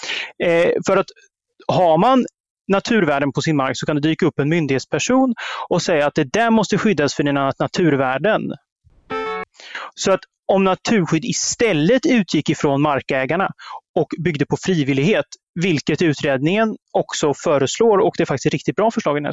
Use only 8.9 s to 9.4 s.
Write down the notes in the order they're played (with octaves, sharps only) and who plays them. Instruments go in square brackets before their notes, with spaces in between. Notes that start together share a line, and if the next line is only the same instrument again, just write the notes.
[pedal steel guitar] C4 [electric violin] A4
[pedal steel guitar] F#3 F#4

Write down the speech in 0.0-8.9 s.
Eh, för att har man naturvärden på sin mark så kan det dyka upp en myndighetsperson och säga att det där måste skyddas för dina naturvärden.